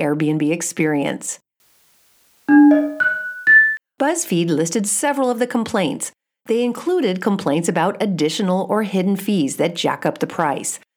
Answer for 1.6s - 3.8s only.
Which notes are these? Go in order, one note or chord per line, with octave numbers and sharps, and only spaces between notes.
D4
D#5
F#6
A6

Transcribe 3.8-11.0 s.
BuzzFeed listed several of the complaints. They included complaints about additional or hidden fees that jack up the price,